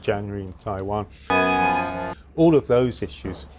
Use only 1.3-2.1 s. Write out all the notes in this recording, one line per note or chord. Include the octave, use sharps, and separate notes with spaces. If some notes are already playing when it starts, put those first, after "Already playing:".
Already playing: F#2 B3 G#5
F3
F3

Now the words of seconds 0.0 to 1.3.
January in Taiwan,